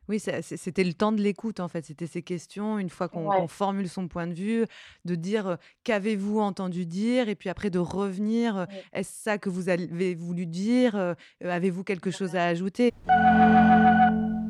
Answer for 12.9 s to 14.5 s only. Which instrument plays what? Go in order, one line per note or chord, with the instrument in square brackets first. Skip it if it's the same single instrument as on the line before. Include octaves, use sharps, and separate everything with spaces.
[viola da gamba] F2 A3 [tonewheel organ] F#5